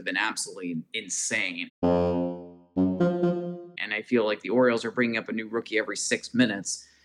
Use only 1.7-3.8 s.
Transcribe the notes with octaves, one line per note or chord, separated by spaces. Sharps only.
F2
F#2
F3
F3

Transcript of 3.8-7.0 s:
And I feel like the Orioles are bringing up a new rookie every six minutes,